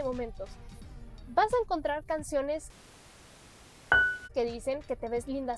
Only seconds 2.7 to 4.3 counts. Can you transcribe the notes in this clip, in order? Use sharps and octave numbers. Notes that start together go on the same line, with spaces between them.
F#6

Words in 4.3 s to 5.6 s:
que dicen que te ves linda